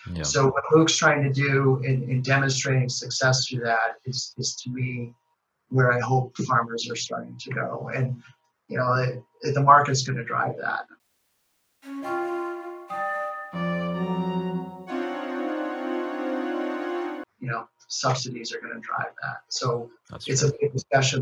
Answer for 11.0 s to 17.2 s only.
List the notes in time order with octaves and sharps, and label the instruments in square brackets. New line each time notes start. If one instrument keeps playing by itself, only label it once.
[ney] C#4
[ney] F4 [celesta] D#5 G5 C#6
[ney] D5 [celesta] G5 D#6
[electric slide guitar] F2 [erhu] D5
[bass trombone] F#3 [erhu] A#5
[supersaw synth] C4 D4 D#4 F4 C#5 F#5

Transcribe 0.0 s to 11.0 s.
Yeah. So what Luke's trying to do in, in demonstrating success through that is is to me where I hope farmers are starting to go. And you know, it, it, the market's going to drive that.